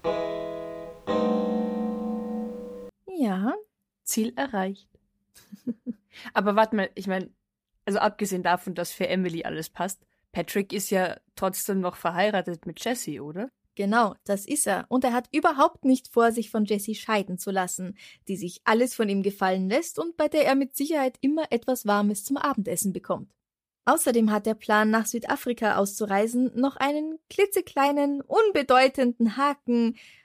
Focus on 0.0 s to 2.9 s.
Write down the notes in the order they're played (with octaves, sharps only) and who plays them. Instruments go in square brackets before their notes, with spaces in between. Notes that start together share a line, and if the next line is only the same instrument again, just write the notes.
[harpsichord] E3 G#3
[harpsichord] G2 C4 D#4 [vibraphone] A3 F#5